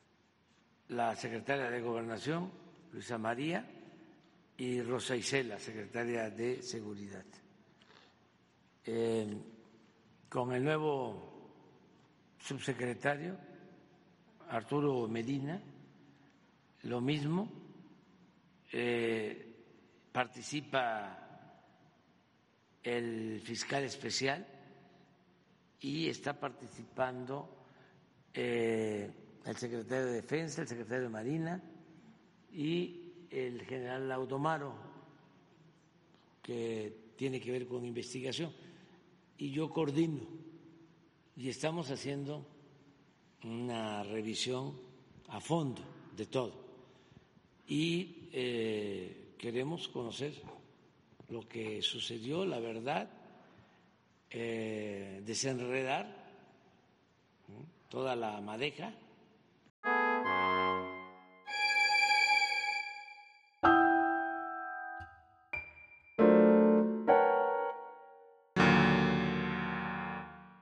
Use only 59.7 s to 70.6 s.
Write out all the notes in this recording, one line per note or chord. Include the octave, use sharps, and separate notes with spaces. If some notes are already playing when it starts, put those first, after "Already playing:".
A3 B3 G#4
F#2 C6
G#5 D7
E4 F#5 G5 D#6 E6 G6
D7
F#3 A3 D4 F4 A#4 C5
A#4 B4 C#5 F#5 G5 A5
D#2 A#2 D3 F#3